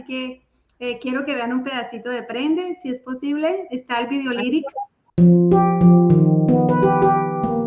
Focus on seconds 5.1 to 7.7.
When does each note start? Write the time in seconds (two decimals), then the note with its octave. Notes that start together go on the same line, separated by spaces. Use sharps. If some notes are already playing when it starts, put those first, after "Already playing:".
5.18 F3
5.52 G4
5.81 F3
6.10 D#3
6.49 B3
6.69 B4
6.83 G4
7.02 G4
7.44 A#3